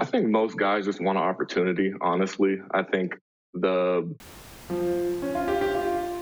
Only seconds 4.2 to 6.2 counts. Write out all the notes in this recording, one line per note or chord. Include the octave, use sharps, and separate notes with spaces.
F3
C#4
F4
G4
G4
F4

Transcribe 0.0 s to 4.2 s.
think most guys just want an opportunity, honestly. I think the